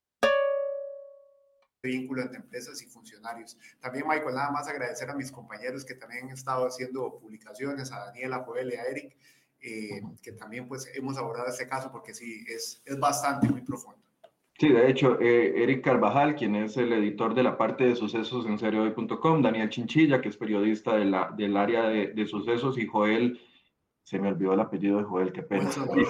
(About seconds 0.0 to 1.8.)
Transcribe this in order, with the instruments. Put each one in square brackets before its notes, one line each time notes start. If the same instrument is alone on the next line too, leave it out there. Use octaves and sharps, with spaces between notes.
[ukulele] C#5 D5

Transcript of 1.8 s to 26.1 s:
vínculo entre empresas y funcionarios. También, Michael, nada más agradecer a mis compañeros que también han estado haciendo publicaciones, a Daniela, a Joel y a Eric, eh, que también pues hemos abordado este caso porque sí, es, es bastante, muy profundo. Sí, de hecho, eh, Eric Carvajal, quien es el editor de la parte de sucesos en seriohoy.com, Daniel Chinchilla, que es periodista de la, del área de, de sucesos, y Joel se me olvidó el apellido de Joel, qué pena.